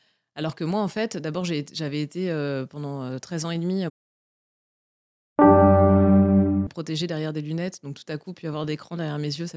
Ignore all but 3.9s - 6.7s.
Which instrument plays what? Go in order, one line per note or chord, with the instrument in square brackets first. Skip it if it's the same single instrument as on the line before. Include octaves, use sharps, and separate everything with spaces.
[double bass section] F#2 G3 [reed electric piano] D4 G4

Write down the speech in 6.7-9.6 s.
protégée derrière des lunettes, donc tout à coup, puis avoir d'écran derrière mes yeux, ça